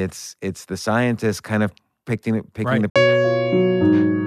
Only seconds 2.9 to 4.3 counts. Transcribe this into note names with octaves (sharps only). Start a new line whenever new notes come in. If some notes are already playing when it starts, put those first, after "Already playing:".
B2 C#5
F4
F#3
G#2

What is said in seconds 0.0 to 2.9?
It's it's the scientists kind of picking picking Right.